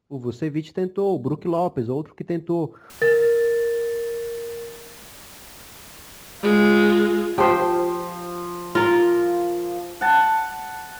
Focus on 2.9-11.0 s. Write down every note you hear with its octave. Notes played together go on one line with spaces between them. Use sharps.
A#4 A6
G#3 F4
F3 G4 C5
F4 A#4
F#5 A5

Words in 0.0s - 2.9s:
O Vucevic tentou, o Brook Lopes, outro que tentou.